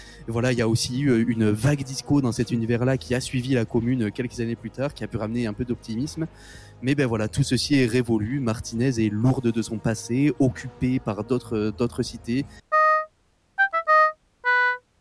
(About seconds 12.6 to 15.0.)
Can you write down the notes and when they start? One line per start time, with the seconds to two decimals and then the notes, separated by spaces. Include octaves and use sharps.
12.73 D#5
13.59 G5
13.74 E5
13.88 D#5
14.45 B4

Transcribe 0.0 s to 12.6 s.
Et voilà, il y a aussi eu une vague disco dans cet univers-là qui a suivi la commune quelques années plus tard, qui a pu ramener un peu d'optimisme. Mais ben voilà, tout ceci est révolu. Martinez est lourde de son passé, occupée par d'autres d'autres cités,